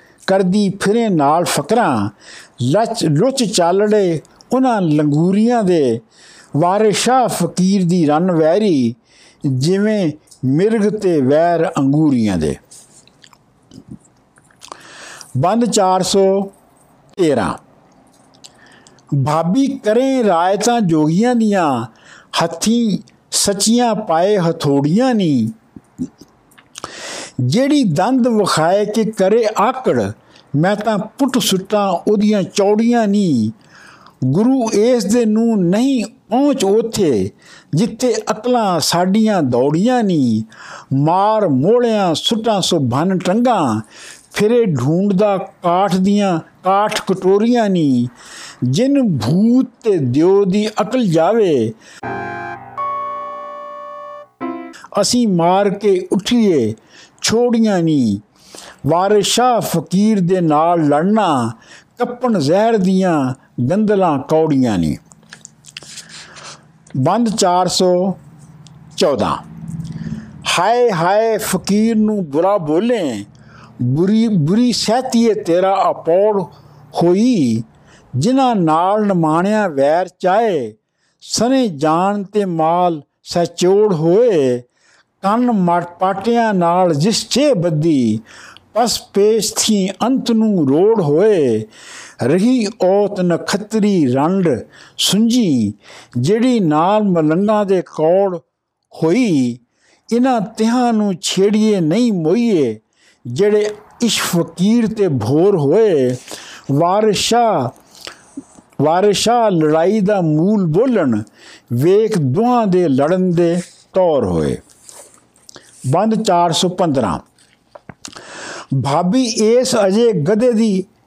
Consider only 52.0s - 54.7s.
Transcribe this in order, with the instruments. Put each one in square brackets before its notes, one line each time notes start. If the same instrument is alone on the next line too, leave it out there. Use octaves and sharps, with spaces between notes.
[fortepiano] B1 G2 [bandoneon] F4 G5 G#5
[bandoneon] D5 [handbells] C#6
[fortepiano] C4 E4 F4